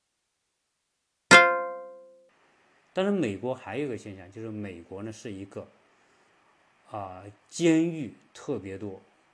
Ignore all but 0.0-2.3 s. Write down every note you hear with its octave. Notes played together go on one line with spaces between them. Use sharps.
F4 C5 F5